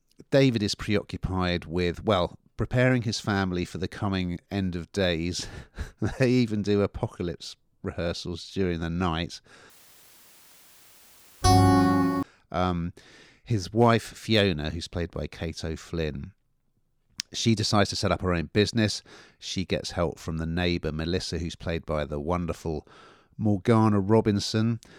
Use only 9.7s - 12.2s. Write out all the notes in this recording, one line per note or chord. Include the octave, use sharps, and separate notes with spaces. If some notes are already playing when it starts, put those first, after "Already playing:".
G2 F3 C#4 F#4